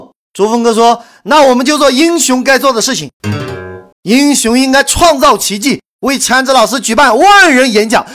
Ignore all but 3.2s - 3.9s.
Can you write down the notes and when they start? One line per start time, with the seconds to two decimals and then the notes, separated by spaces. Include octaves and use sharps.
3.24 G#2
3.32 D3
3.40 C3
3.48 F#2